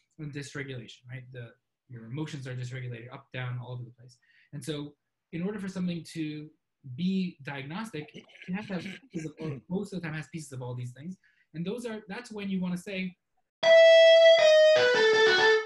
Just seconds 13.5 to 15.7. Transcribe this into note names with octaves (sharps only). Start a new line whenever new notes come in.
E5
D#5
B4
A4
A4
F#4
A4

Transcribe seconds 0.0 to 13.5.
and dysregulation, right? The, your emotions are dysregulated up, down, all over the place. And so in order for something to be diagnostic, it has to have pieces of, most of the time has pieces of all these things. And those are that's when you want to say,